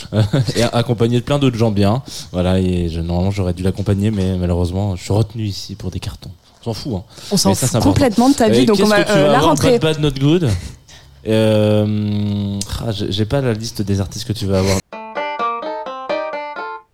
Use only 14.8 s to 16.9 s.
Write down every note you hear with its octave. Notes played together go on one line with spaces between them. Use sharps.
A3
D4 G4
A#3
D#4 A4
C4
D#4 G4 D5
D4
F4 A4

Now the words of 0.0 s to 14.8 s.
euh, et accompagné de plein d'autres gens bien. Voilà, et je, normalement j'aurais dû l'accompagner, mais malheureusement je suis retenu ici pour des cartons. On s'en fout. Hein. On s'en fout complètement de ta vie, donc on va la rentrée. Bad Bad Not Good? Euh, ah, j'ai pas la liste des artistes que tu vas avoir.